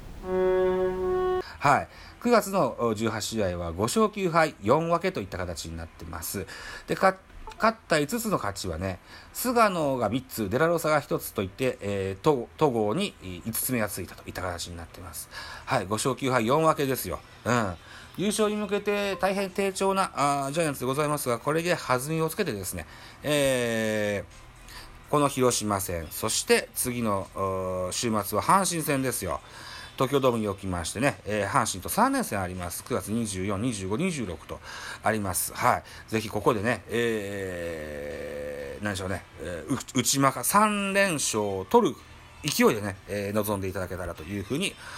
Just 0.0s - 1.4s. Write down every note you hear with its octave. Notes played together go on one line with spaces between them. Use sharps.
F#3
F#4